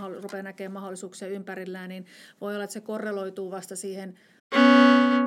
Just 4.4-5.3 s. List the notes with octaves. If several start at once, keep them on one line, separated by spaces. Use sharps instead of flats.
B3 C#4